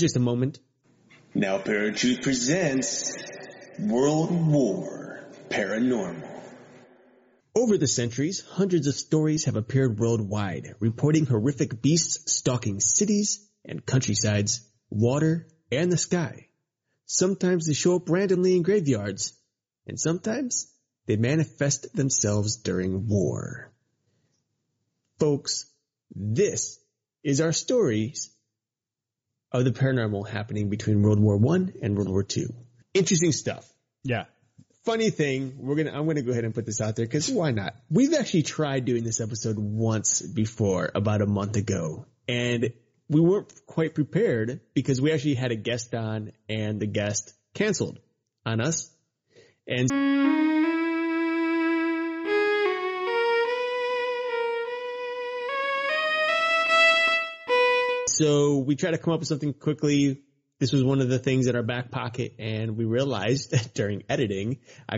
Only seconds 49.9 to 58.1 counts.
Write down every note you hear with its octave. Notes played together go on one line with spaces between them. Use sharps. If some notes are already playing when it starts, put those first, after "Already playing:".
Already playing: C#4
D#4
E4
G#4
F#4
A#4
B4
A#4
B4
C#5
D#5
E5
E5
B4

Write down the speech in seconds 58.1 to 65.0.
so we tried to come up with something quickly. This was one of the things in our back pocket and we realized that during editing, I